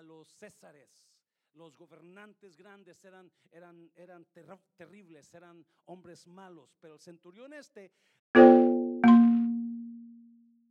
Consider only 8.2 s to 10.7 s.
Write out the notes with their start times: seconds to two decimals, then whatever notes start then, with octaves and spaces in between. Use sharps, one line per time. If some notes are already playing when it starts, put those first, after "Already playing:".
8.35 B3 F4 A4 C5 D5 G5
9.04 A#3 C6